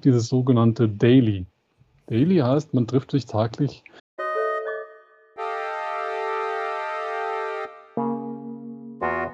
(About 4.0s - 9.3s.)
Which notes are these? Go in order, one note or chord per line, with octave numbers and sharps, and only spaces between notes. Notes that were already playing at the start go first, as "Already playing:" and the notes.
F#4 C#5 D#5
A4 C#5 E5
C#5 D#5 D6
G4 A4 D#5 F5 G5
C#3 A#3
E2 B3 F4 F#4 A#5